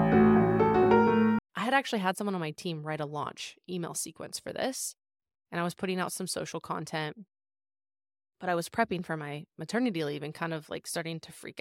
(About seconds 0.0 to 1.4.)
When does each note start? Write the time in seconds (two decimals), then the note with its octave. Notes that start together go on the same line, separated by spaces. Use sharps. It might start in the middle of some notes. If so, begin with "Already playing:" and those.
Already playing: A1
0.12 A2 F#4
0.35 A1
0.59 A3 A4
0.74 F#4
0.83 A2
0.91 A#4
1.07 A3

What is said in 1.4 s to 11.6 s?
I had actually had someone on my team write a launch email sequence for this. And I was putting out some social content. But I was prepping for my maternity leave and kind of like starting to freak